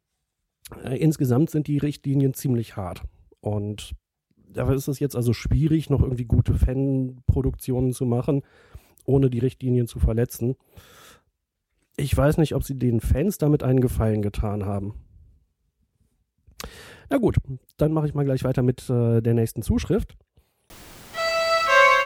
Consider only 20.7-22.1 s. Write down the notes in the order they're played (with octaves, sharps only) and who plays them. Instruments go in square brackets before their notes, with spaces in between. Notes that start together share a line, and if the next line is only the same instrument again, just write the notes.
[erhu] E5
[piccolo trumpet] C5 [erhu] C#5